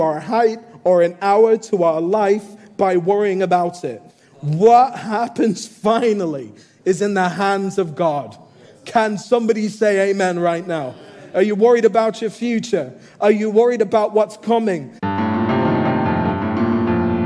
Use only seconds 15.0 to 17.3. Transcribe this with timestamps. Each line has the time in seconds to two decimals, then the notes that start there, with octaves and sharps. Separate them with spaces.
15.03 G2
15.18 A2
15.34 A#2
15.49 C3
15.59 F3
15.65 D#3
15.85 C3
16.06 F2
16.25 G2
16.42 A2
16.57 A#2
16.72 A2
16.87 F2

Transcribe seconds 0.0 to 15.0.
our height or an hour to our life by worrying about it. What happens finally is in the hands of God. Can somebody say amen right now? Are you worried about your future? Are you worried about what's coming?